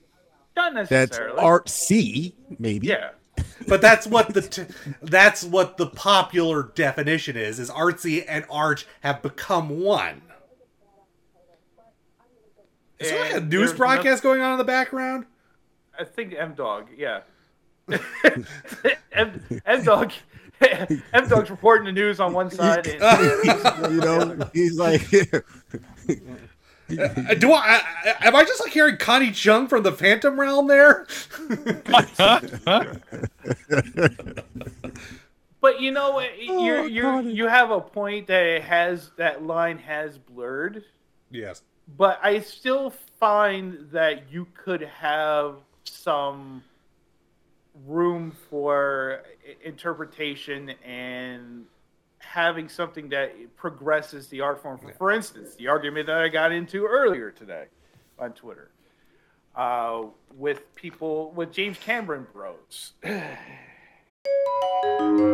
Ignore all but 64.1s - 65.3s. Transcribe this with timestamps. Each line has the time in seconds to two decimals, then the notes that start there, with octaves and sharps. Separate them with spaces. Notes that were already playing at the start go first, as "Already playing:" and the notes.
64.25 C#5
64.46 B5
64.62 F#5
64.83 G#4
64.99 D#4
65.18 C5